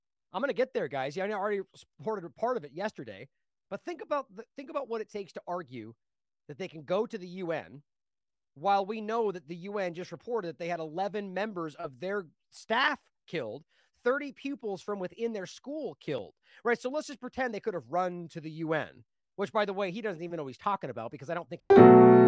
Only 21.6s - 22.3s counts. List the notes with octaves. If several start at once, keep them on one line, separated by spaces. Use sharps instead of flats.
G4
B2 F#3 A3 F#4